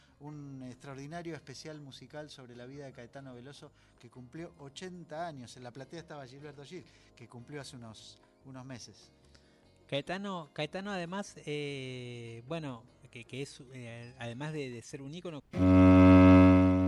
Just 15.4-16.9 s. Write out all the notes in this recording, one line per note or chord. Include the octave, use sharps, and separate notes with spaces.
F#2